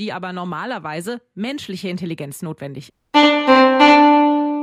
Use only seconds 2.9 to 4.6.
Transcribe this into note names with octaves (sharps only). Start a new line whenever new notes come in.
D4
C4
D4